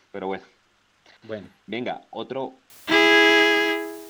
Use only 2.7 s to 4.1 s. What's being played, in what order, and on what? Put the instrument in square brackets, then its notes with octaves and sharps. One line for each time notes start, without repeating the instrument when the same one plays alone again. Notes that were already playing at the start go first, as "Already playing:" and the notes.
[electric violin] E4 G#4